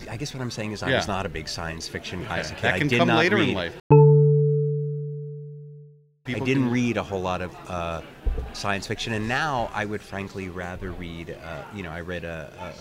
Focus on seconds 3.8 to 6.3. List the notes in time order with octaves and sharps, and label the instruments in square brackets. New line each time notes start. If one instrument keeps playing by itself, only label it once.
[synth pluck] D3 A4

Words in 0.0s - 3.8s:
I guess what I'm saying is I Yeah. was not a big science fiction guy as a kid. That I can did come not later in life.